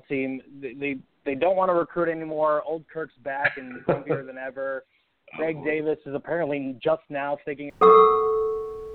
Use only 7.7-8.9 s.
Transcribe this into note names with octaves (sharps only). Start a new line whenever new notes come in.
A4 A#4 F#5 C#6 E6